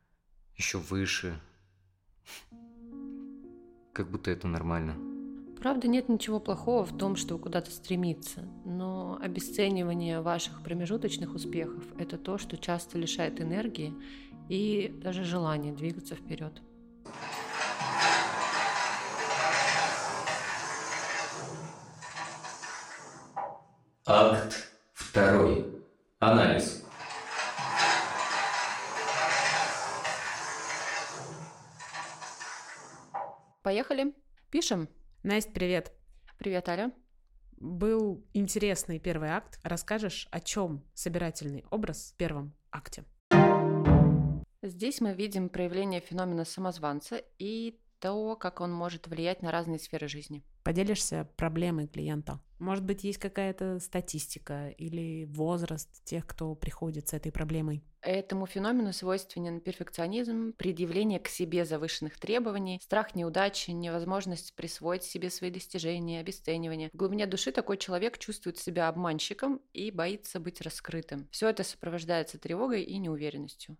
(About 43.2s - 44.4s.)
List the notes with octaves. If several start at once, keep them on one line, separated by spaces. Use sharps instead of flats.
D#3 G3 D#4 F4
B1 E2 D3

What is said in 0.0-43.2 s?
еще выше. Как будто это нормально. Правда, нет ничего плохого в том, что куда-то стремиться, но обесценивание ваших промежуточных успехов– это то, что часто лишает энергии и даже желания двигаться вперед. Акт второй. Анализ. Поехали. Пишем. Настя, привет. Привет, Аля. Был интересный первый акт. Расскажешь, о чем собирательный образ в первом акте?